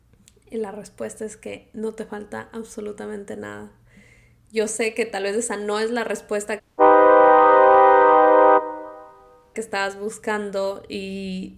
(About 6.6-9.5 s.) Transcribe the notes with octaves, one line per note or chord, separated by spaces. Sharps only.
D#4 G4 B4 C5 D#5